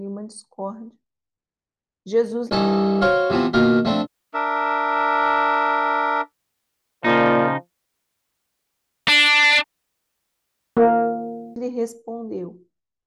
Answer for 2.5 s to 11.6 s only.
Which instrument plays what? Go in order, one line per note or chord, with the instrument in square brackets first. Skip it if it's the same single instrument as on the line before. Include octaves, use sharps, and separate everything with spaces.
[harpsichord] C2 G2 E3 D#4 A4 A5
F#4 C5 C#5 F5
C3 E3 F3 B3 C4
B2 D#3 A#3 F4 A#4
F3 A3 C4 D4
[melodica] D4 A#4 E5
[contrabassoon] A#2 [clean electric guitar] C#3 D#4 [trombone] F3 [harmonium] A#4 D5
[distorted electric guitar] D4
[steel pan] A#3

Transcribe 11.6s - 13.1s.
lhe respondeu: